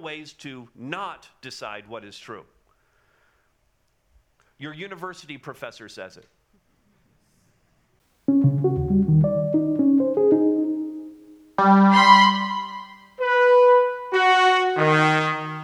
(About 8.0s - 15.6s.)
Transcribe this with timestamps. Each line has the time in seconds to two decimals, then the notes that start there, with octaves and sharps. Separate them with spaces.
8.28 C#4
8.44 C#3
8.64 F#4
8.76 D#2
8.90 G3
9.08 D#3
9.24 D5
9.54 D#4
9.79 C#4
10.00 C5
10.17 G#4
10.32 D#4
11.58 G3
11.90 B5 C6
13.20 B4
14.13 F#4
14.78 D#3